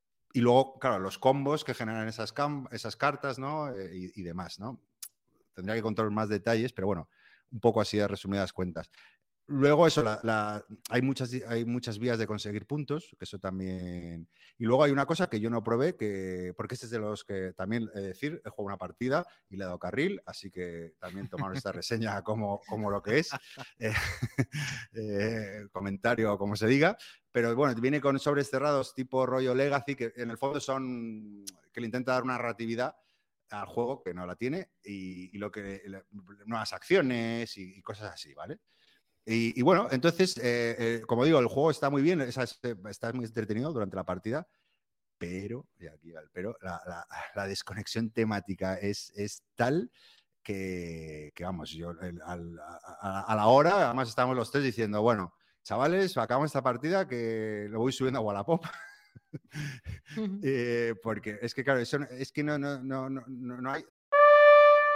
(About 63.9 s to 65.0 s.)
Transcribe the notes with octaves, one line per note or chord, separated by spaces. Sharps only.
D5